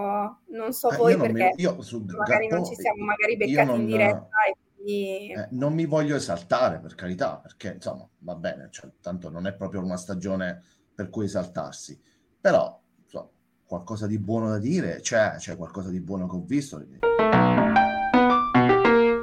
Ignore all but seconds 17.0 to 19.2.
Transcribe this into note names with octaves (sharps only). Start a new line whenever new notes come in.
A#4
A3
B1
A1
G5
B3
D6
B2
G4
A#3